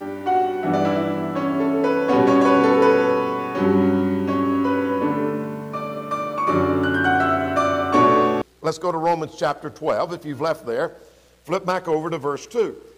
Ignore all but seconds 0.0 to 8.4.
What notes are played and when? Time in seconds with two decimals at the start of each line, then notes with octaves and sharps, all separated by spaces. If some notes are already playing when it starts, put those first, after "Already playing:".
Already playing: G2 D4 G4 D5 G5
0.26 F#4 F#5
0.63 G2 E3 B3 D4 E5
0.73 D5
0.85 E4 E5
1.35 C#4 C#5
1.60 A4
1.84 B4
2.08 B2 G3 B3 C#4 C#5
2.27 C#4 C#5
2.41 C#5
2.45 B4
2.64 A4
2.82 B4
3.55 G2 F#3 C#4
4.27 C#4 C#5
4.64 B4 B5
5.01 D3 A3 D4
5.73 D5 D6
6.11 D5 D6
6.38 C#6
6.47 F#2 D3 F#3 D5 D6
6.83 F#6
6.94 G6
7.04 F#5 F#6
7.20 E5 E6
7.56 D5 D6
7.92 B2 A3 D4 C#5 C#6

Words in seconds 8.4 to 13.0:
Let's go to Romans chapter 12. If you've left there, flip back over to verse 2.